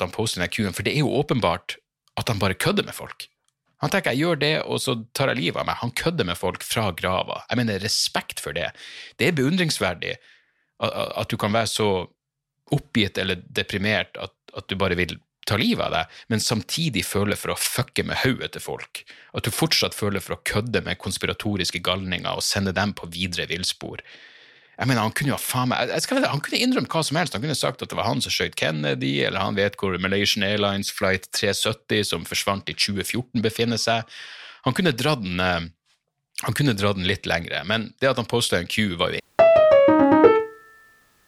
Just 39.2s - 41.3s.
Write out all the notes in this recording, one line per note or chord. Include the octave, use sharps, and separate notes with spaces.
E5
D#5
C#5
D#4
C#4
D#4
A4